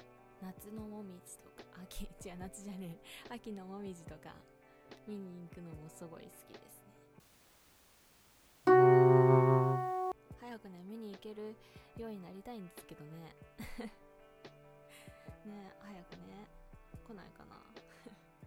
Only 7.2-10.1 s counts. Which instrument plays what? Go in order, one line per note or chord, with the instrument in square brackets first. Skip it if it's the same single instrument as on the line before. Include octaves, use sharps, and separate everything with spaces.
[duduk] C3 [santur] F#4